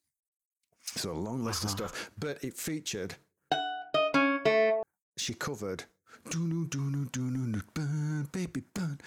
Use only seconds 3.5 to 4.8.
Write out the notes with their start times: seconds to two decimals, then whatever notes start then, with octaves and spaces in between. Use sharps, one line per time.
3.51 F#5
3.94 D#5
4.14 C#4
4.45 A3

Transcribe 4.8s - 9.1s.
She covered. "Do-no, do-no, do-no, no, burn, baby burn.